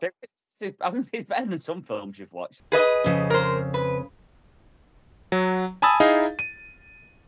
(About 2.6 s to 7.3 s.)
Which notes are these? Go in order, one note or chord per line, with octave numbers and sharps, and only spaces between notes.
G#4 B4 D#5
F2 C#3
A#4 C5
B4
F#3
G#5 A5 B5 D#6 E6 A6
D#4 E4 G#4 D#5 F5
D#7